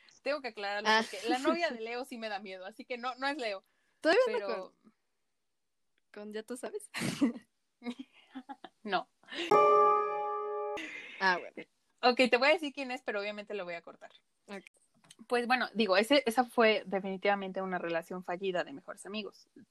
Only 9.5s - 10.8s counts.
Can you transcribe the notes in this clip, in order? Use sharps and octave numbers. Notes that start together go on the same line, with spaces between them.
G#4 D5